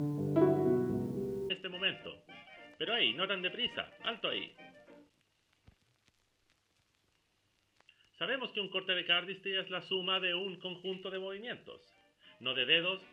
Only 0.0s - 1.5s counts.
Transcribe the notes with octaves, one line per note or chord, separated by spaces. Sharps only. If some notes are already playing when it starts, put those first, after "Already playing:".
Already playing: D3
G2
E4
F#3 F#4
B2
C#2
G3